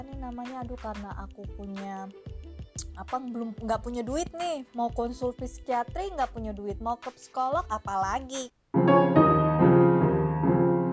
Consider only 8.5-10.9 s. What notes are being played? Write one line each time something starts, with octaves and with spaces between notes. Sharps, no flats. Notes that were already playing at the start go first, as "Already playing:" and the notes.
C#3 F3 C4
C#4 C#5
D#2 D#4 D#5
C#3 F3 C4
D#2
C#3 F3 C4